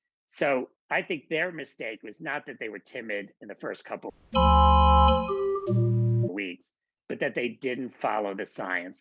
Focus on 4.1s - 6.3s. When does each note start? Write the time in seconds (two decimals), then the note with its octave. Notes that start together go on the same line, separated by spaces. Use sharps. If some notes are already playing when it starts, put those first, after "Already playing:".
4.35 D2 F3 G#5 B5 C6 E6
5.29 G4
5.68 A#2 G3